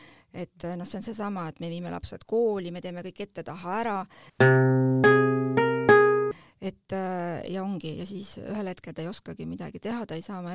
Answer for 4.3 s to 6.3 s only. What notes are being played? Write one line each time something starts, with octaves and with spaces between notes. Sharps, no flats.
C3
G#4
A#4
G#4